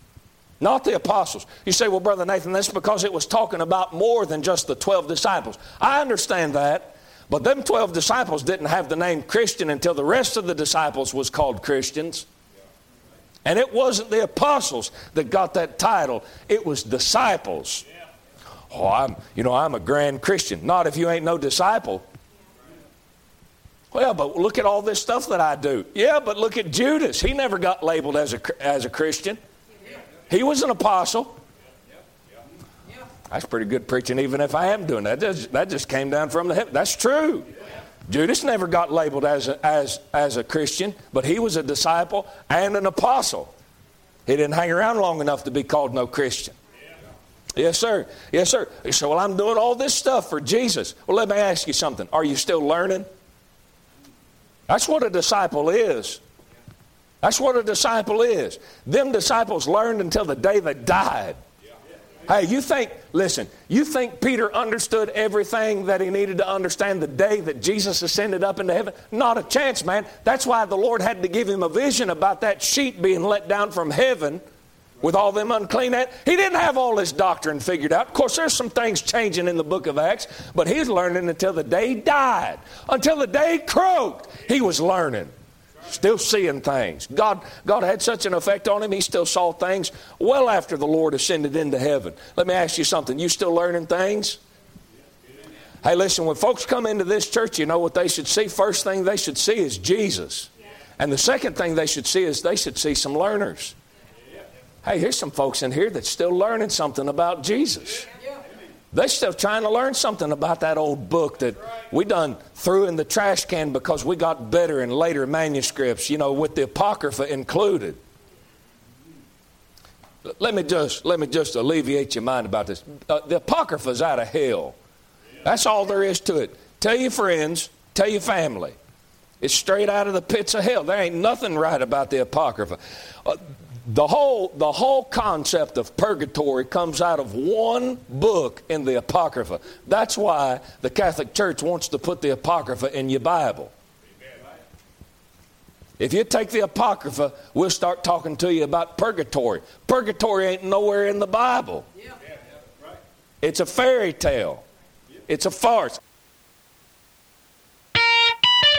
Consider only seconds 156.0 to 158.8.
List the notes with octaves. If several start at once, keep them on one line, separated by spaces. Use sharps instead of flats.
A#4
B5
D5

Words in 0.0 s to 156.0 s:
Not the apostles. You say, well, Brother Nathan, that's because it was talking about more than just the 12 disciples. I understand that. But them 12 disciples didn't have the name Christian until the rest of the disciples was called Christians. And it wasn't the apostles that got that title, it was disciples. Oh, I'm, you know, I'm a grand Christian. Not if you ain't no disciple. Well, but look at all this stuff that I do. Yeah, but look at Judas. He never got labeled as a, as a Christian. He was an apostle. That's pretty good preaching, even if I am doing that. That just, came down from the heaven. That's true. Judas never got labeled as a, as, as a Christian, but he was a disciple and an apostle. He didn't hang around long enough to be called no Christian. Yes, sir. Yes, sir. Say, Well, I'm doing all this stuff for Jesus. Well, let me ask you something. Are you still learning? That's what a disciple is. That's what a disciple is. Them disciples learned until the day they died. Hey, you think, listen, you think Peter understood everything that he needed to understand the day that Jesus ascended up into heaven? Not a chance, man. That's why the Lord had to give him a vision about that sheet being let down from heaven with all them unclean. He didn't have all his doctrine figured out. Of course, there's some things changing in the book of Acts, but he's learning until the day he died. Until the day he croaked, he was learning still seeing things. God, God had such an effect on him, he still saw things well after the Lord ascended into heaven. Let me ask you something. You still learning things? Hey, listen, when folks come into this church, you know what they should see? First thing they should see is Jesus. And the second thing they should see is they should see some learners. Hey, here's some folks in here that's still learning something about Jesus. They're still trying to learn something about that old book that we done threw in the trash can because we got better in later manuscripts, you know, with the Apocrypha included. Let me just let me just alleviate your mind about this. Uh, the Apocrypha's out of hell. That's all there is to it. Tell your friends, tell your family. It's straight out of the pits of hell. There ain't nothing right about the Apocrypha. Uh, the whole, the whole concept of purgatory comes out of one book in the Apocrypha. That's why the Catholic Church wants to put the Apocrypha in your Bible. If you take the Apocrypha, we'll start talking to you about purgatory. Purgatory ain't nowhere in the Bible. It's a fairy tale. It's a farce.